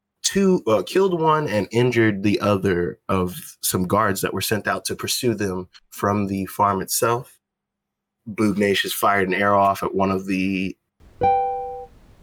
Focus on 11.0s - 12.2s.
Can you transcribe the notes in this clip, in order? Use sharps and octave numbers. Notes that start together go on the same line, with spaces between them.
B4 G5